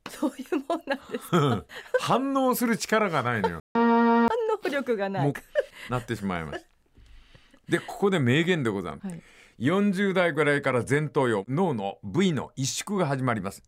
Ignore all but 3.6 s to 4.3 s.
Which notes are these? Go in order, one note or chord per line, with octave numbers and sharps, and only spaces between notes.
A#3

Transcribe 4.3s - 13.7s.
反応力がない。なってしまいました。で、ここで名言でございます。はい 40代ぐらいから前頭葉、脳の部位の萎縮が始まります。